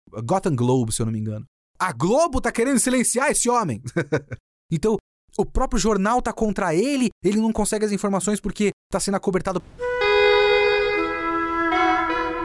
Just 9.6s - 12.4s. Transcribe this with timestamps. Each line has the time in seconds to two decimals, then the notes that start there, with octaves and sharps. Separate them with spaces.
9.79 B4
10.02 G#4
10.95 E4
11.71 F#4
12.09 B4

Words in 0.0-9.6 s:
Gotham Globe, se eu não me engano. A Globo tá querendo silenciar esse homem. então, o próprio jornal tá contra ele, ele não consegue as informações porque tá sendo acobertado